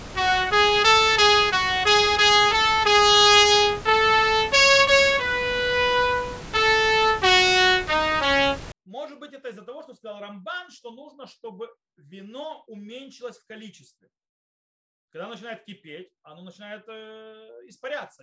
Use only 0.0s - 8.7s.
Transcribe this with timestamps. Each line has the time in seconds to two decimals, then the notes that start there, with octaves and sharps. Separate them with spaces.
0.16 F#4
0.50 G#4
0.84 A4
1.17 G#4
1.51 F#4
1.85 G#4
2.17 G#4
2.51 A4
2.85 G#4
3.86 A4
4.52 C#5
4.86 C#5
5.20 B4
6.53 A4
7.21 F#4
7.87 D#4
8.20 C#4